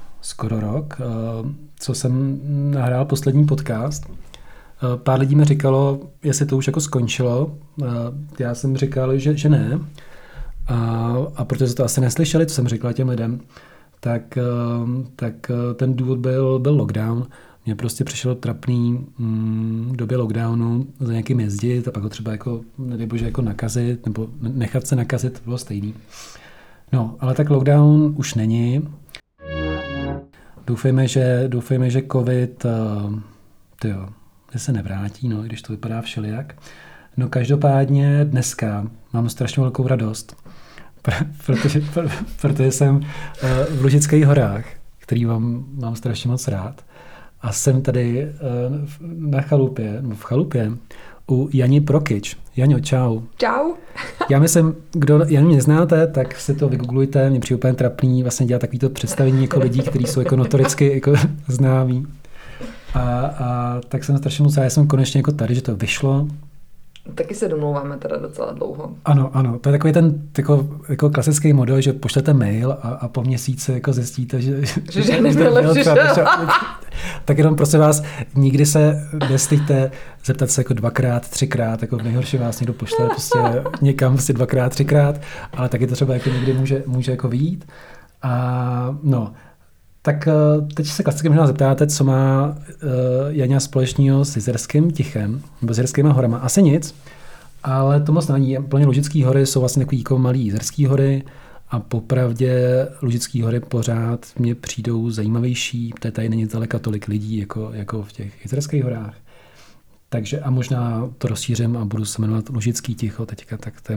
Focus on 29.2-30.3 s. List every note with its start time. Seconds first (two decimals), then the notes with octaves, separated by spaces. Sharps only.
29.41 D#2 D#3 F#3 C#5
29.77 D#2 C#3 F#3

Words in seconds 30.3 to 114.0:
Doufejme, že, doufejme, že covid uh, tyjo, že se nevrátí, no, když to vypadá všelijak. No každopádně dneska mám strašně velkou radost, protože, protože jsem uh, v Lužických horách, který mám, mám strašně moc rád. A jsem tady eh, na chalupě, v chalupě, u Jani Prokyč. Jaňo, čau. Čau. Já myslím, kdo Jan mě znáte, tak si to vygooglujte, mě přijde úplně trapný vlastně dělat takovýto představení jako lidí, kteří jsou jako notoricky jako známí. A, a tak jsem strašně moc, já jsem konečně jako tady, že to vyšlo, Taky se domlouváme teda docela dlouho. Ano, ano. To je takový ten jako, jako klasický model, že pošlete mail a, a po měsíci jako zjistíte, že, že, že nebyl Tak jenom prosím vás, nikdy se nestýte zeptat se jako dvakrát, třikrát, jako nejhorší vás někdo pošle prostě někam prostě dvakrát, třikrát, ale taky to třeba jako někdy může, může jako vyjít. A no, tak eh, teď se klasicky možná zeptáte, co má uh, Jaňa společného s Jizerským tichem, nebo s Jizerskými horama. Asi nic, ale to moc není. Plně Lužické hory jsou vlastně takový jako malý Jizerské hory a popravdě Lužické hory pořád mě přijdou zajímavější, protože tady není zdaleka tolik lidí jako, jako v těch Jizerských horách. Takže a možná to rozšířím a budu se jmenovat Lužický ticho teďka, tak to je